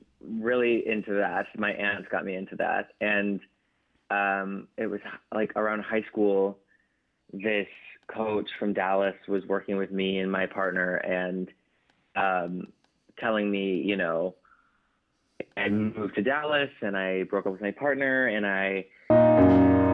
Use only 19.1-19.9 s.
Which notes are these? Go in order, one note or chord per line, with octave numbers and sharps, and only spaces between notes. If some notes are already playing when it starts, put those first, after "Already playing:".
Already playing: A#2 D#4
F#2